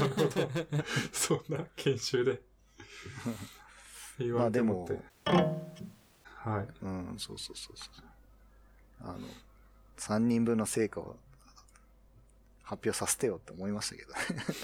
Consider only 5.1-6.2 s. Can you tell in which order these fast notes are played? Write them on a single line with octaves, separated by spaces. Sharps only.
D4 D3 F3 C4 D#3